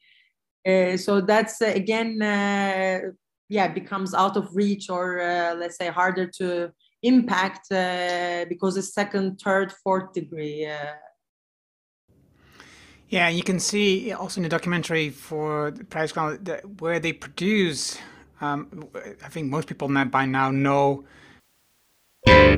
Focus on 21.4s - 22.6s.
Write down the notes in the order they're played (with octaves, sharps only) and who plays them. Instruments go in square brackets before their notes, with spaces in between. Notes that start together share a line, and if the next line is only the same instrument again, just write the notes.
[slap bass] D2 G2 [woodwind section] C5 B5